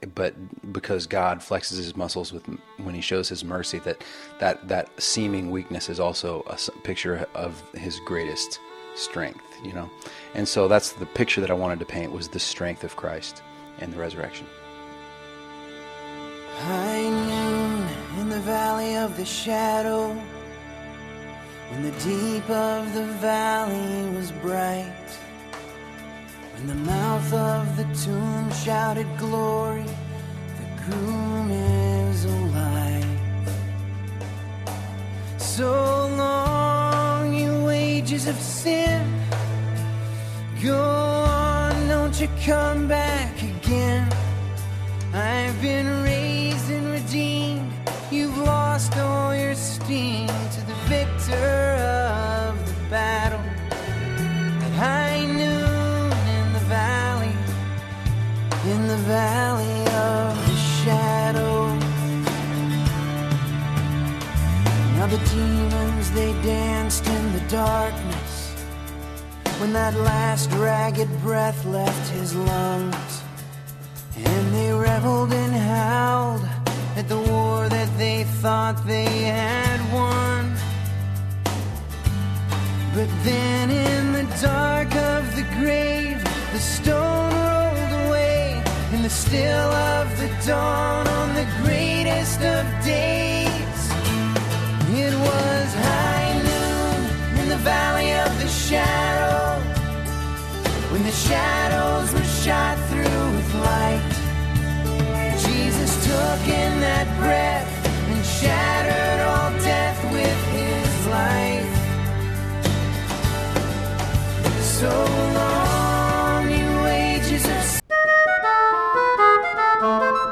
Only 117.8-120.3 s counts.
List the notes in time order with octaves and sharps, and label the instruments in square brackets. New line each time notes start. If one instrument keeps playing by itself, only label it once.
[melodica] D#5
D#5
F#5
A4
F4
B4
G#4
F5
A4
A3
C5
E6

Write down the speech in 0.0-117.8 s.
but because God flexes his muscles with when he shows his mercy, that that that seeming weakness is also a picture of his greatest strength. You know, and so that's the picture that I wanted to paint was the strength of Christ and the resurrection. High noon in the valley of the shadow, when the deep of the valley was bright, when the mouth of the tomb shouted glory, the groom is alive. So long, you wages of sin. Go on, don't you come back again. I've been raised and redeemed. You've lost all your steam to the victor of the battle. Valley of the shadow. Now the demons they danced in the darkness when that last ragged breath left his lungs. And they reveled and howled at the war that they thought they had won. But then in the dark of the grave, the stone still of the dawn on the greatest of days, it was high noon in the valley of the shadow. When the shadows were shot through with light, Jesus took in that breath and shattered all death with his life. So long,